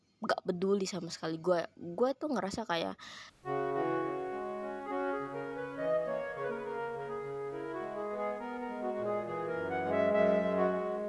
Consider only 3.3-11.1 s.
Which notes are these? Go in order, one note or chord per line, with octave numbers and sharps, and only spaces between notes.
C#3 F#4
E3 F#4
C#3
G#3
C#4
G#4
C#4 F#4
G#4
C#3
A#4
C#4
B4
E3 D#5
D#5
A#3 C#5
C#3 C#5
B4
A#4
B4
A#3 A#4
C#3 A#4
G#4
C#3
E4 A#4
F#4
G#3
G#4
B3
G#4
B3 A#4
A#4
G#3
F#4
A#2
G#4
E3 G#4
A#4
F#2
F#5
G#3
E5
F#2 E5
G#3
F#4
G#3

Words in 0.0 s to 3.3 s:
gak peduli sama sekali. Gue gue tuh ngerasa kayak